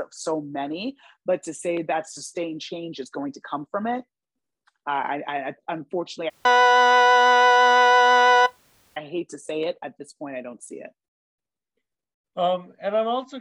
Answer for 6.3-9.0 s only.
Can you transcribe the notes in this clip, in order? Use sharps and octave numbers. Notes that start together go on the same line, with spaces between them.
B4 F#5